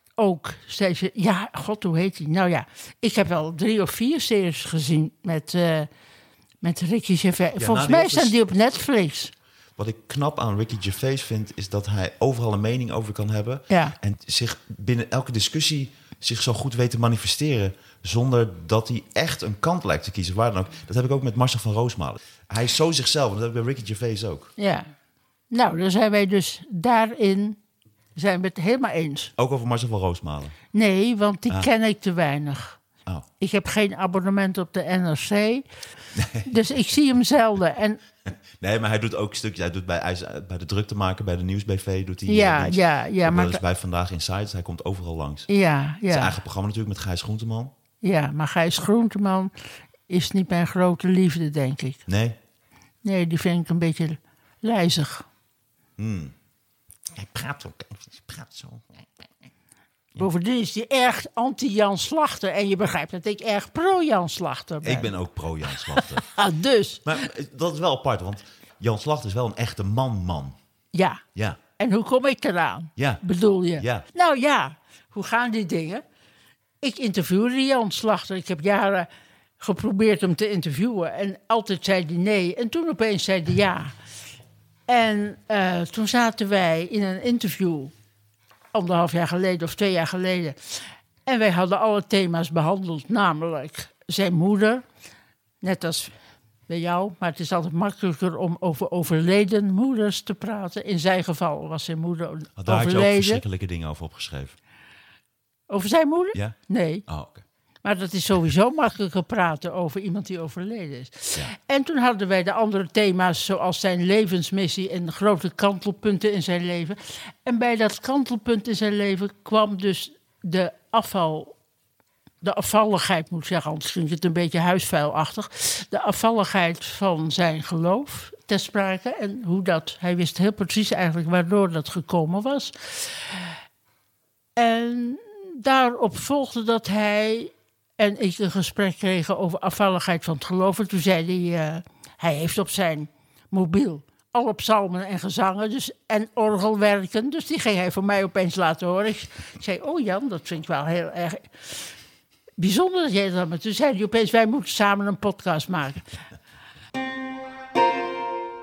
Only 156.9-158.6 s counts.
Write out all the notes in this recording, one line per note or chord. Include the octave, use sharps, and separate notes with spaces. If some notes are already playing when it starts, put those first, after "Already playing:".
C4
F4 A#4 C5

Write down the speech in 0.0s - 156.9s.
ook steeds. Ja, god, hoe heet hij? Nou ja, ik heb wel drie of vier series gezien met, eh, met Ricky Gervais. Volgens mij staan die op Netflix. Wat ik knap aan Ricky Gervais vind, is dat hij overal een mening over kan hebben. Ja. En zich binnen elke discussie zich zo goed weet te manifesteren. Zonder dat hij echt een kant lijkt te kiezen. Waar dan ook. Dat heb ik ook met Marcel van Roosmalen. Hij is zo zichzelf. Dat heb ik bij Ricky Gervais ook. Ja. Nou, dan zijn wij dus daarin zijn we het helemaal eens. Ook over Marcel van Roosmalen. Nee, want die Ah. ken ik te weinig. Oh. Ik heb geen abonnement op de NRC. Dus ik zie hem zelden. En Nee, maar hij doet ook stukjes. Hij doet bij, hij is, eh, bij de maken, bij de Nieuwsbv doet hij. Ja, eh, ja, ja, maar da- bij Vandaag Insights. Hij komt overal langs. ja, Zijn ja, eigen programma natuurlijk met Gijs Groenteman. ja, maar Gijs Groenteman is niet mijn grote liefde, denk ik. Nee. Nee, die vind ik een beetje lijzig. Hij praat ook. Hij praat zo. Bovendien is hij erg anti-Jan Slachter. En je begrijpt dat ik erg pro-Jan Slachter ben. Ik ben ook pro Jan Slachter. Ah, dus, maar eh, dat is wel apart, want Jan Slachter is wel een echte man-man. ja. Ja. En hoe kom ik eraan? Ja. Bedoel je? Ja. Nou ja, hoe gaan die dingen? Ik interviewde Jan Slachter. Ik heb jaren geprobeerd hem te interviewen. En altijd zei hij nee. En toen opeens zei hij ja. En eh, toen zaten wij in een interview. Anderhalf jaar geleden of twee jaar geleden. En wij hadden alle thema's behandeld. Namelijk zijn moeder. Net als bij jou. Maar het is altijd makkelijker om over overleden moeders te praten. In zijn geval was zijn moeder Want Daar had je ook overleden. verschrikkelijke dingen over opgeschreven. Over zijn moeder? Ja? Nee. Oh, oké. Maar dat is sowieso makkelijker praten over iemand die overleden is. Ja. En toen hadden wij de andere thema's, zoals zijn levensmissie en grote kantelpunten in zijn leven. En bij dat kantelpunt in zijn leven kwam dus de afval. De afvalligheid, moet ik zeggen, anders klinkt het een beetje huisvuilachtig. De afvalligheid van zijn geloof ter sprake. En hoe dat, hij wist heel precies eigenlijk waardoor dat gekomen was. En daarop volgde dat hij en ik een gesprek kregen over afvalligheid van het geloof. En toen zei hij, eh, hij heeft op zijn mobiel alle psalmen en gezangen dus, en orgelwerken. Dus die ging hij voor mij opeens laten horen. Ik zei, oh Jan, dat vind ik wel heel erg bijzonder dat jij dat... Maar toen zei hij opeens, wij moeten samen een podcast maken.